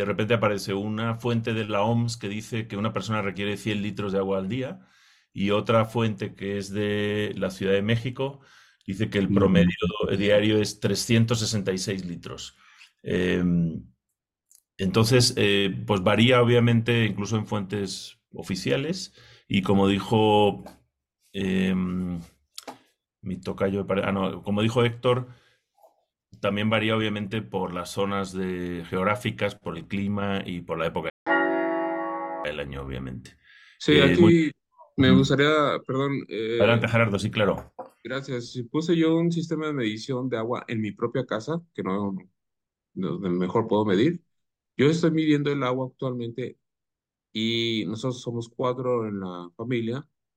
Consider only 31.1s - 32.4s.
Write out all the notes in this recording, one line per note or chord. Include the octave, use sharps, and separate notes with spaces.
E3 F#3 C#4 A#5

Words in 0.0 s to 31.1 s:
de repente aparece una fuente de la OMS que dice que una persona requiere 100 litros de agua al día y otra fuente que es de la Ciudad de México dice que el promedio diario es 366 litros. Em, entonces, eh, pues varía obviamente incluso en fuentes oficiales y como dijo mi tocayo, ah, no, como dijo Héctor, también varía obviamente por las zonas de, geográficas, por el clima y por la época